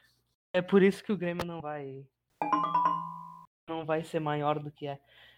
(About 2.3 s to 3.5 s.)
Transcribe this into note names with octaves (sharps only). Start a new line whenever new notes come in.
G#5
C6
D6
B5
C6